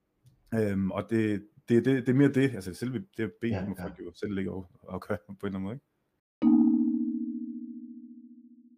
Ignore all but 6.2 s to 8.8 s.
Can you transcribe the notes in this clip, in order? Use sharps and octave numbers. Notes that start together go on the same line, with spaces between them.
A#3 B3 C#4 D#4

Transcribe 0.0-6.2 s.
Øhm, og det, det, det, det er mere det, altså selve det ben, ja, Ja, ja. folk jo selv ligge og, og gøre på en eller anden måde, ikke?